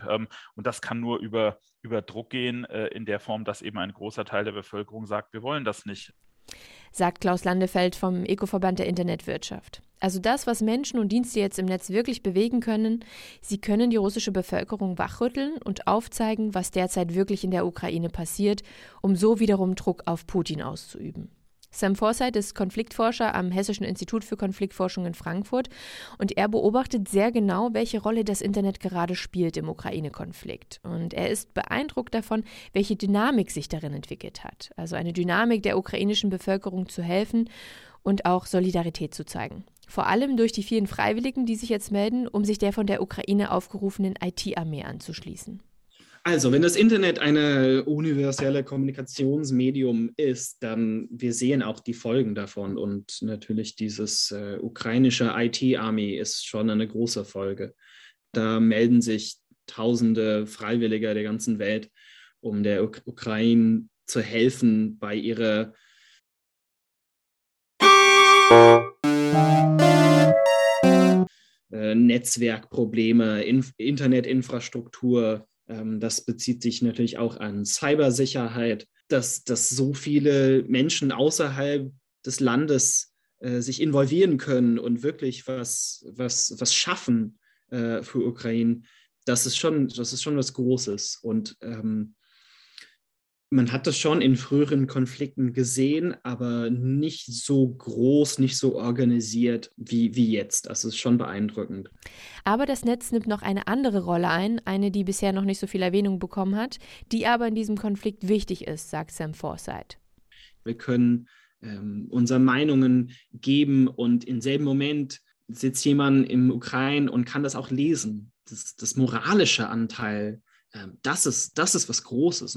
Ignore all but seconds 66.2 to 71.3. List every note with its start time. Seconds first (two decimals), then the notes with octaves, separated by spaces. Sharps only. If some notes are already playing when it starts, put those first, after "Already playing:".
67.81 G4 C#6 D6
68.50 A#2
69.04 D3
69.33 D#3 E5 G5
69.79 D4 F4 C#5 E5
70.46 A#5
70.83 F#3 C4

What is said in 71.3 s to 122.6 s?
äh, Netzwerkprobleme, Inf Internetinfrastruktur. Ähm, das bezieht sich natürlich auch an Cybersicherheit dass, dass so viele Menschen außerhalb des Landes äh, sich involvieren können und wirklich was, was, was schaffen äh, für Ukraine, das ist schon, das ist schon was Großes. Und ähm, man hat das schon in früheren Konflikten gesehen, aber nicht so groß, nicht so organisiert wie, wie jetzt. Das ist schon beeindruckend. Aber das Netz nimmt noch eine andere Rolle ein, eine, die bisher noch nicht so viel Erwähnung bekommen hat, die aber in diesem Konflikt wichtig ist, sagt Sam Forsyth. Wir können ähm, unsere Meinungen geben und im selben Moment sitzt jemand im Ukraine und kann das auch lesen. Das, das moralische Anteil ähm, das, ist, das ist was Großes.